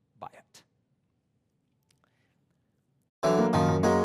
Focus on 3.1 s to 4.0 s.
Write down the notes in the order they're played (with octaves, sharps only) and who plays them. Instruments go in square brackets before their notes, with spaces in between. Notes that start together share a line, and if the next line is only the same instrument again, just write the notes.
[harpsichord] D3 E3 [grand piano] F#3
[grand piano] A#3
[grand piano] F#2 [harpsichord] D#3 F3
[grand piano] F#2
[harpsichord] F#3 G#3 [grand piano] A#3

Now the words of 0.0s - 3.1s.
by it.